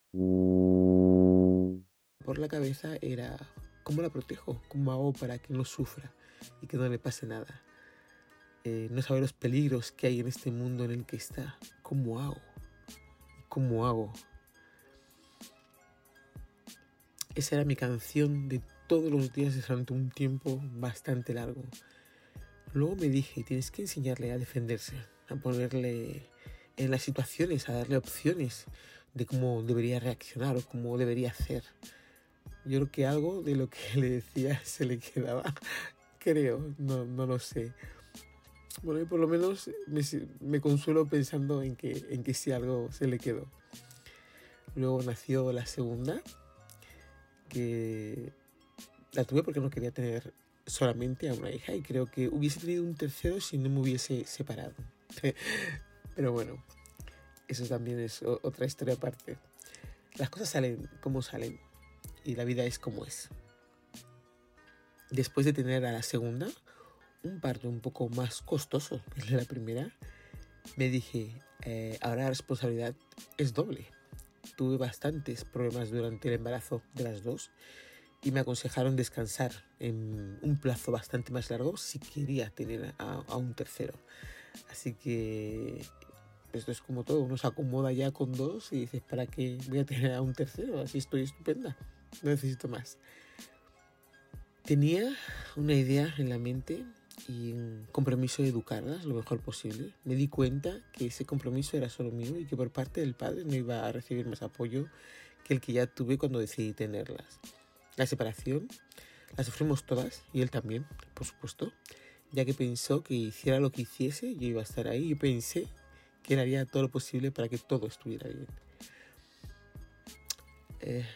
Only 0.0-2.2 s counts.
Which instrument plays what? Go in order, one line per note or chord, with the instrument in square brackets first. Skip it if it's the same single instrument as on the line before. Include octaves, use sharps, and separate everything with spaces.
[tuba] F#2